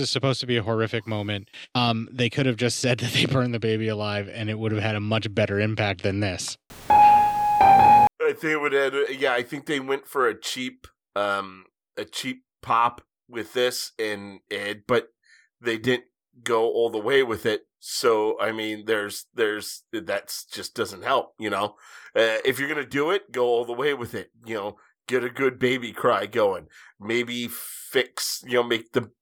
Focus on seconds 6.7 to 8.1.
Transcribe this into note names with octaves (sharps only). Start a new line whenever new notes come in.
G#5
G5
G#5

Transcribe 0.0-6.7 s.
is supposed to be a horrific moment, um, they could have just said that they burned the baby alive and it would have had a much better impact than this.